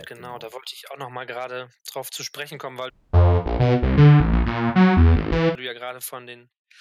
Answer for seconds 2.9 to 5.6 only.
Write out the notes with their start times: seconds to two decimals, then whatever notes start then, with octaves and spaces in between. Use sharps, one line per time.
3.13 F2
3.46 A#1
3.60 B2
3.82 C2
3.97 D3
4.20 A1
4.32 A#1
4.46 A#2
4.76 F#3
4.97 E2
5.15 G#1
5.32 E3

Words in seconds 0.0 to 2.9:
Und, genau, genau, da wollte ich auch noch mal gerade drauf zu sprechen kommen, weil